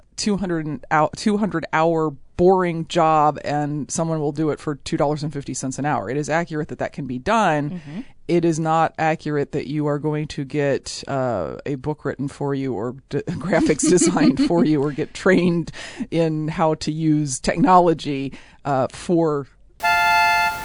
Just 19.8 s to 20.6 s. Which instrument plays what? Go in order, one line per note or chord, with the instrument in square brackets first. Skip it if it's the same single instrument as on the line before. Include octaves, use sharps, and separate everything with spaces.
[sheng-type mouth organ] F5 A5